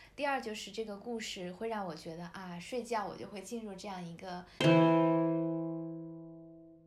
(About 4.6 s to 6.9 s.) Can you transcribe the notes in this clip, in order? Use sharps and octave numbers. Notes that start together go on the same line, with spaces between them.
E3 C5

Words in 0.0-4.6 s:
第二就是这个故事会让我觉得啊，睡觉我就会进入这样一个